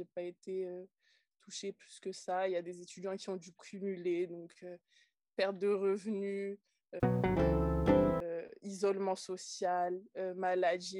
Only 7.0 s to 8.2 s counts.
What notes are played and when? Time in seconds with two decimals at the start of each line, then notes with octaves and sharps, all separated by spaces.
7.03 B2 F#3
7.24 G1 C2 F#3
7.37 C#2 E3 C4 A4
7.86 F#1 E3 G3 C4 D4 E4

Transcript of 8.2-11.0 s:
isolement social, maladie,